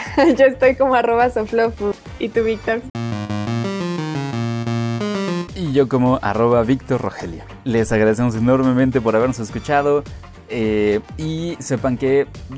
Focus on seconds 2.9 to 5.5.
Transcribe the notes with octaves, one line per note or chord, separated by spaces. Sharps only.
A#2
G#2
G#2
A#2
G3
F3
D#3
C#3
A#2
A#2
G#3
G3
F3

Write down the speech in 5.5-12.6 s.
Y yo como arroba Víctor Rogelio. Les agradecemos enormemente por habernos escuchado. eh, y sepan que